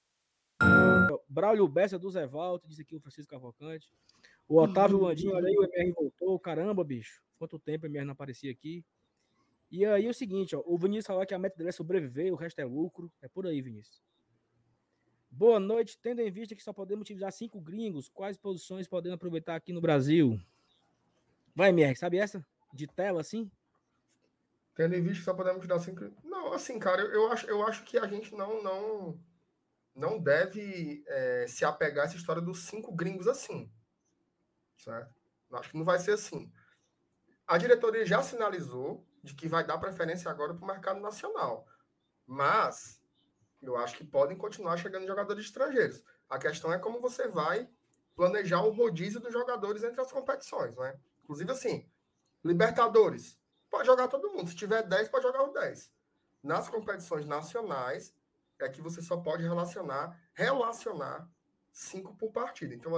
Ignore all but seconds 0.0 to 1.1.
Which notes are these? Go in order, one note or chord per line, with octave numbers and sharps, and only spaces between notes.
G2 A#2 D3 F#3 F6